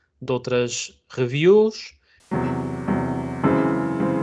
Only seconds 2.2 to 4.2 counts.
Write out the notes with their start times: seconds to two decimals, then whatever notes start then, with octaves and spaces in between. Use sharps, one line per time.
2.31 E2 C3 F#3
2.88 E2 C3 F#3
3.43 F#2 C#3 E3 G#3 C4
4.00 C#3 E3 G#3 C4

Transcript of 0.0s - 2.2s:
de outras reviews,